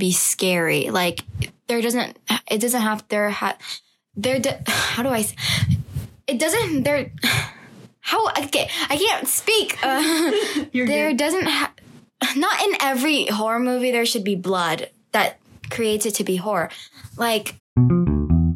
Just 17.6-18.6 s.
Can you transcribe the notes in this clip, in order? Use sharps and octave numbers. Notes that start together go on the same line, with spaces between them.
B2
F3
D2
E2